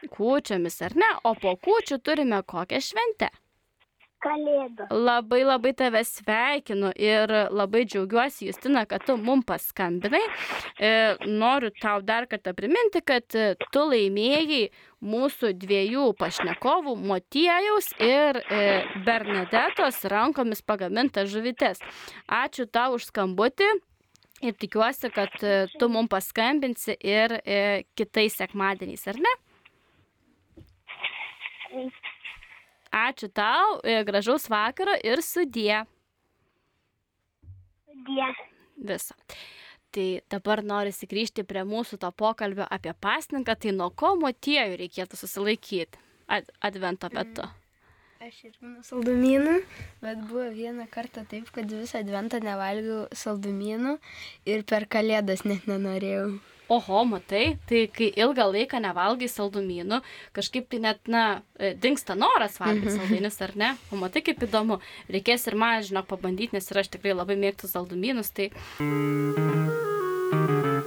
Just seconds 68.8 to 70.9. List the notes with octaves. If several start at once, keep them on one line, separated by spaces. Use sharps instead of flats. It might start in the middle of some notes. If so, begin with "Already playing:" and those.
Already playing: D3
G#4
D#3
D3
D#3
A#4
G#4
F#4
D#3 G4
D3 G#4
C#3 A4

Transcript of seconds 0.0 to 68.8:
Kūčiomis, ar ne? O po kūčių turime kokią šventę? Kalėdos. Labai labai tave sveikinu ir labai džiaugiuosi, Justina, kad tu mum paskambinai. E, noriu tau dar kartą priminti, kad e, tu laimėjai mūsų dviejų pašnekovų, Motiejaus ir e, Bernadetos rankomis pagamintas žuvytes. Ačiū tau už skambutį. Ir tikiuosi, kad e, tu mum paskambinsi ir e, kitais sekmadieniais, ar ne? Ačiū tau, e, gražaus vakaro ir sudie. Die. Viso. Tai dabar norisi grįžti prie mūsų to pokalbio apie pasninką, tai nuo ko motiejų reikėtų susilaikyti ad advento metu. Aš irgi nuo saldumynų, bet buvo vieną kartą taip, kad visą adventą nevalgiau saldumynų ir per kalėdas net nenorėjau. Oho, matai, tai kai ilgą laiką nevalgai saldumynų, kažkaip tai net, na, e, dinksta noras valgyti Mhm. saldainius, ar ne? O matai, kaip įdomu. Reikės ir man, žinok, pabandyti, nes ir aš tikrai labai mėgstu saldumynus, tai